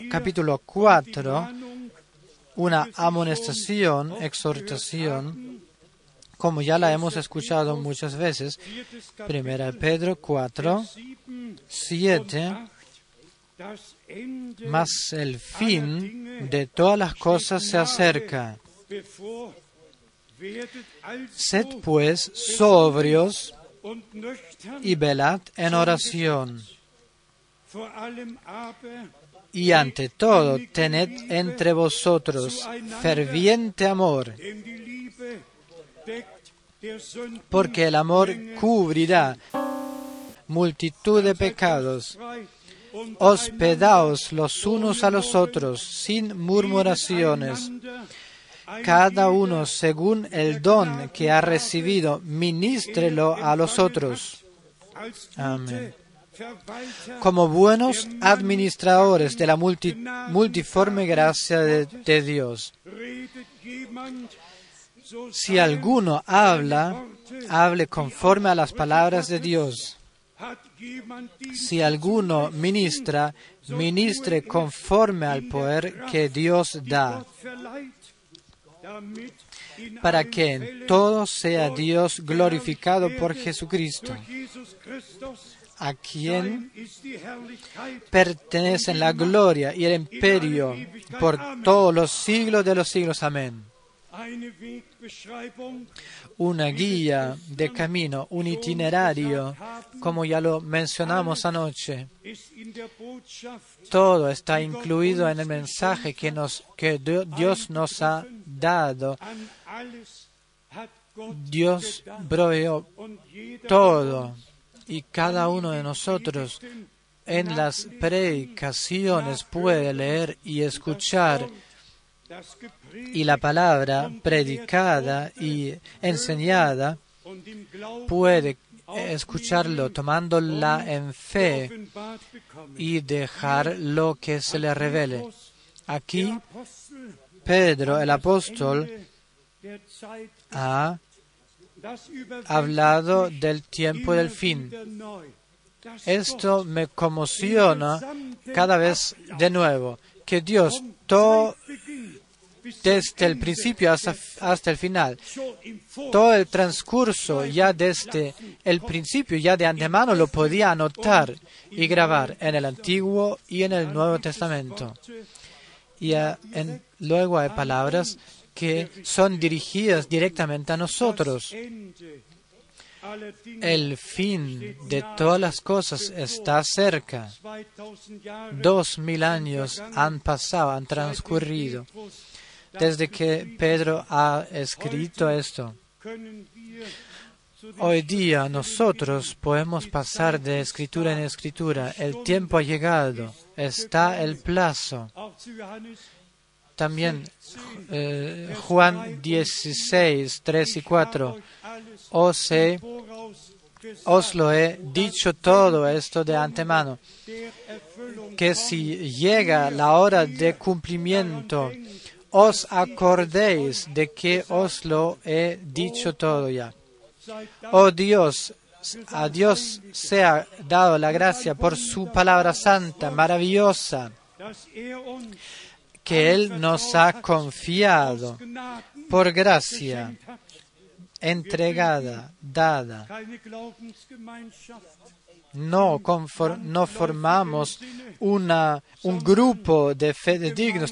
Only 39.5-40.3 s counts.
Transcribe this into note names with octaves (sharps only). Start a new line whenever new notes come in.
C4 D4 C#5